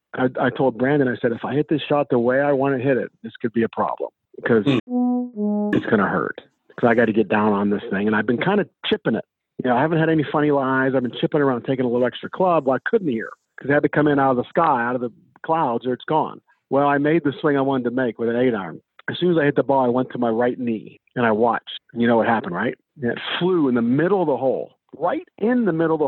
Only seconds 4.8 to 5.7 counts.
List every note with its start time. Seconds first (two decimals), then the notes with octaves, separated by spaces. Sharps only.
4.90 B3
5.37 G#3